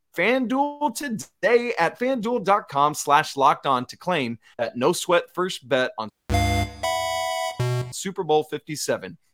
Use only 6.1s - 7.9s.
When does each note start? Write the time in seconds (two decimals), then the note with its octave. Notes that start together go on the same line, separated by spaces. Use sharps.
6.30 C#2 G2 F5
6.83 E5 F#5 B5
7.60 B2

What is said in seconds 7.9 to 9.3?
Super Bowl 57.